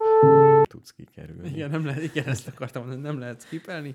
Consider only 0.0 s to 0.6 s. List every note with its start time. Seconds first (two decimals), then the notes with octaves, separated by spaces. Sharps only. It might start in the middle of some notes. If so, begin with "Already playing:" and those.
Already playing: A4
0.22 C#3